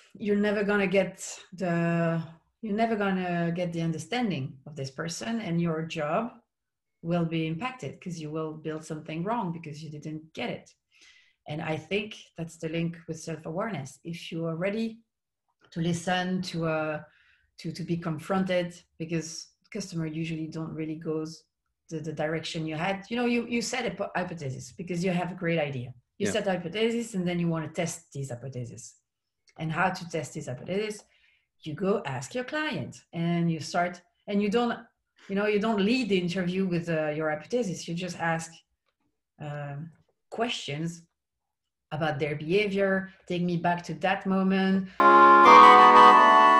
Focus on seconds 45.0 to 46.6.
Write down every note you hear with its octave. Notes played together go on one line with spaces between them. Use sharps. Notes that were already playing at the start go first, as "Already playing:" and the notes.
Already playing: G#3 C#4 F4
G#3 B3 D#4 F#4 C6 D6
B5 C#6
A5 B5
A5 B5
A3 D4 F#4